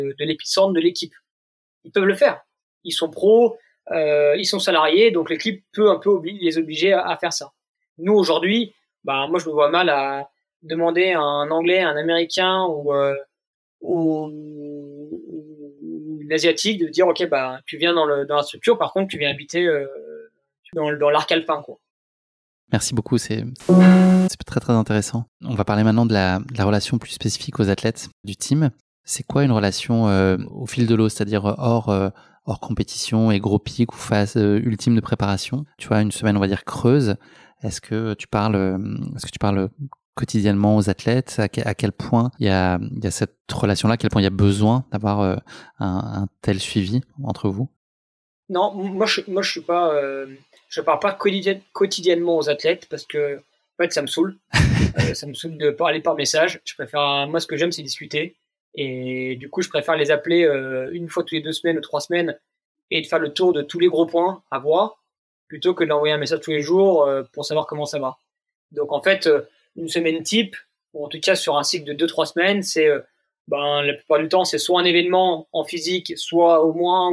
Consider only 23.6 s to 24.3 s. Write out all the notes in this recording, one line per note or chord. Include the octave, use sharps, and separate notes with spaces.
F#3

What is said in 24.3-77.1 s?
très très intéressant. On va parler maintenant de la, de la, relation plus spécifique aux athlètes du team. C'est quoi une relation euh, au fil de l'eau, c'est-à-dire hors euh, hors compétition et gros pic ou phase euh, ultime de préparation? Tu vois, une semaine, on va dire, creuse. Est-ce que tu parles, euh, est-ce que tu parles quotidiennement aux athlètes? À, quel point il y a, y a cette relation-là, à quel point il y a besoin d'avoir euh, un, un, tel suivi entre vous? Non, moi je, moi je suis pas, euh, je parle pas quotidiennement aux athlètes parce que en fait ça me saoule, ça me saoule de parler par message. Je préfère, moi ce que j'aime c'est discuter. Et du coup, je préfère les appeler euh, une fois toutes les deux semaines ou trois semaines et de faire le tour de tous les gros points à voir plutôt que d'envoyer un message tous les jours euh, pour savoir comment ça va. Donc en fait, euh, une semaine type, ou en tout cas sur un cycle de deux trois semaines, c'est ben la plupart du temps c'est soit un événement en physique, soit au moins un